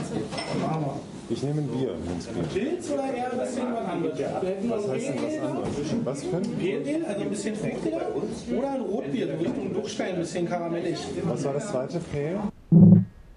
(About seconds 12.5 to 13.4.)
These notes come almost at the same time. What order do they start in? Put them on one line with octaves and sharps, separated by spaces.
E3 G3 F#3 A2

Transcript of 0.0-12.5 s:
Wir. Ich nehme ein Bier. Pilz oder eher ein bisschen was anderes? Was heißt denn was anderes? Was für ein Pale Ale, also ein bisschen fruchtiger. Oder ein Rotbier, so Richtung Duckstein, ein bisschen karamellig. Was war das zweite? Pale?